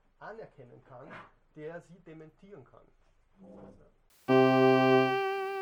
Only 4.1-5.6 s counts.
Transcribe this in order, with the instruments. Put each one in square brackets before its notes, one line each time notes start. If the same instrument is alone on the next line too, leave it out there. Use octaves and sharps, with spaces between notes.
[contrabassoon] C3 [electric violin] G4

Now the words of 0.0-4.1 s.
anerkennen kann, der sie dementieren kann.